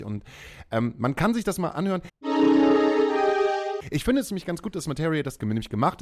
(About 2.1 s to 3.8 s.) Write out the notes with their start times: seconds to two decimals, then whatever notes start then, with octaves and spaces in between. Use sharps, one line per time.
2.21 C#4 D#4 G#4 A4 A#5
3.05 G4 G#4 D#5 G5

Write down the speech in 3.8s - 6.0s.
Ich finde es nämlich ganz gut, dass Materia das nämlich gemacht hat.